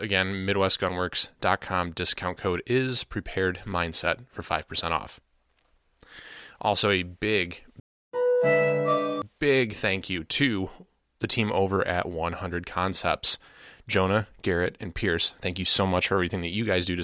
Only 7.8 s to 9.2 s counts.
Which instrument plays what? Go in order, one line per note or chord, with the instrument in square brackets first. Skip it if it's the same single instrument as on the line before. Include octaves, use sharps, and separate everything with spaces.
[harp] B4 A#5
[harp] D3 G#3 G4 [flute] E5
[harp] D#5 C#6 [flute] D6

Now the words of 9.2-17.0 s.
big thank you to the team over at 100 concepts Jonah, Garrett, and Pierce, thank you so much for everything that you guys do to